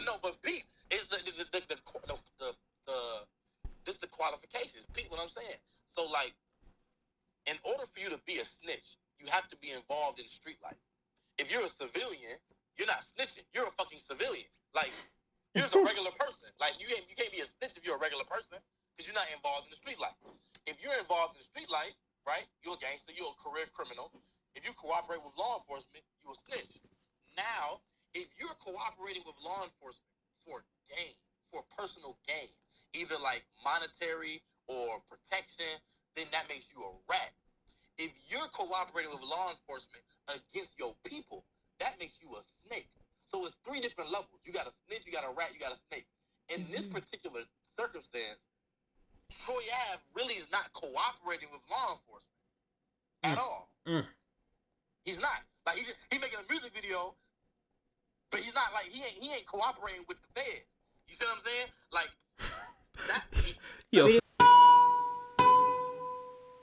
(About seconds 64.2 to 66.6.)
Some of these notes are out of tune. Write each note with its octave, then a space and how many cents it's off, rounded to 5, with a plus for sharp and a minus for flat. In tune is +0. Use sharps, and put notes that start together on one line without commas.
B4 -20
B4 +25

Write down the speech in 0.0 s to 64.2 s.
no, but Pete is the the the the, the, the, the, this the qualifications. Pete, what I'm saying. So like, in order for you to be a snitch, you have to be involved in street life. If you're a civilian, you're not snitching. You're a fucking civilian. Like you're a regular person. Like you ain't you can't be a snitch if you're a regular person because you're not involved in the street life. If you're involved in the street life, right? You're a gangster. You're a career criminal. If you cooperate with law enforcement, you're a snitch. Now, if you're cooperating with law enforcement for gain, for personal gain, either like monetary or protection, then that makes you a rat. If you're cooperating with law enforcement against your people, that makes you a snake. So it's three different levels. You got a snitch, you got a rat, you got a snake. In this particular circumstance, Troy Ave really is not cooperating with law enforcement at all. Mm. He's not. Like he just, he making a music video, but he's not like he ain't he ain't cooperating with the feds. You see what I'm saying? Like Yo,